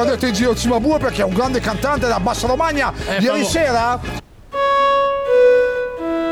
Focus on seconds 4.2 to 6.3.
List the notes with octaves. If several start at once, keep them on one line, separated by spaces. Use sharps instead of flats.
C#5
B4
E4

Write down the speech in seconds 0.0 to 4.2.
prendete in giro Cimabue perché è un grande cantante della bassa Romagna. Eh, ieri famo- sera